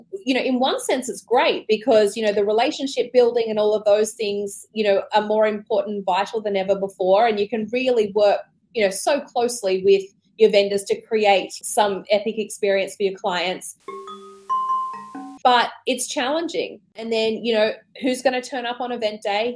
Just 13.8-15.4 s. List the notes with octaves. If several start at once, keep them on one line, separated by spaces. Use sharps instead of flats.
G4
D#6
C6
C6
A#5
C#4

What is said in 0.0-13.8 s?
you know in one sense it's great because you know the relationship building and all of those things you know are more important vital than ever before. And you can really work you know so closely with your vendors to create some epic experience for your clients.